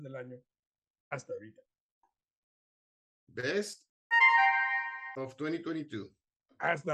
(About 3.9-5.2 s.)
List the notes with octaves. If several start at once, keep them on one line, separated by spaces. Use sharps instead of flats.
A#5
C6
A#5
G5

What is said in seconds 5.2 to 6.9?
of 2022. Hasta